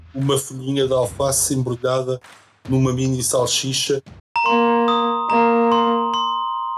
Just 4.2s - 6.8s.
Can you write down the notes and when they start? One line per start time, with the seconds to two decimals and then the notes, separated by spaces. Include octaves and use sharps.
4.36 A#5
4.46 A#3 C6
4.88 D#6
5.30 A#3 A#5
5.72 C6
6.14 C6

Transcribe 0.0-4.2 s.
uma folhinha de alface embrulhada numa mini salsicha